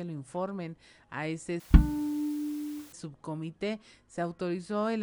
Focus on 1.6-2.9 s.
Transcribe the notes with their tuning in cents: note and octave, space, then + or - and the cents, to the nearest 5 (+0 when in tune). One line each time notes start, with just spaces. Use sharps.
D4 +20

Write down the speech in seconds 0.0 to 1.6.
lo informen a ese